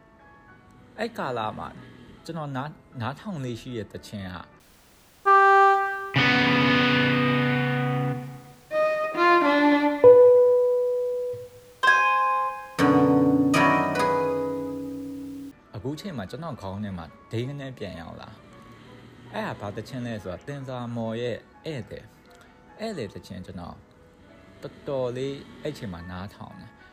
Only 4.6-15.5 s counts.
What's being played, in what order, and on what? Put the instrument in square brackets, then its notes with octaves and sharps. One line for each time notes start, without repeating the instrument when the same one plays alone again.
[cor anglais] G4
[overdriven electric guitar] C#3 B3
[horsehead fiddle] D#5
F4
D4
[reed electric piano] B4
[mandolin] C5 G#5
[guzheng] F#2 B2 D3
D#3 F#3 C#4 E4 D5 D#5
G#4 B4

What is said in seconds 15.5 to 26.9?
အခုချိန်မှာကျွန်တော်ခေါင်းထဲမှာဒိန်းနဲ့ပြန်ရောက်လာအဲ့ဟာဘာတခြင်းလဲဆိုတာတင်စာမော်ရဲ့ဧည့်သည်ဧည့်သည်တခြင်းကျွန်တော်တော်တော်လေးအဲ့ချိန်မှာနားထောင်တယ်